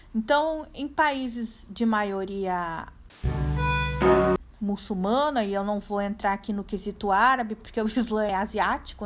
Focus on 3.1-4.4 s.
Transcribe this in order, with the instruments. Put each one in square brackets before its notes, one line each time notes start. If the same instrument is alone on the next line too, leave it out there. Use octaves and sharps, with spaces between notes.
[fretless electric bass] C2 B2 D3
[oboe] B4
[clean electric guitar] F#2 [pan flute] F#4 [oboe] D#5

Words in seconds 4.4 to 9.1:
muçulmana, e eu não vou entrar aqui no quesito árabe, porque o Islã é asiático,